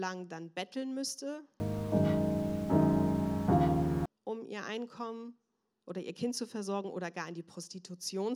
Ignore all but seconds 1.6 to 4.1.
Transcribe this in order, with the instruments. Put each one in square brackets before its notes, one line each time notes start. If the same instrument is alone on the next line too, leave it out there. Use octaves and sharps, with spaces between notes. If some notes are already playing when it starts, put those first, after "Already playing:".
Already playing: [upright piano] G#2 D#3 A#3 D#4 F#4
F#2 D#3 G#3 D#4
F#2 D#3 G#3 D#4
D#2 C#3 F3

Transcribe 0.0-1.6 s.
lang dann betteln müsste,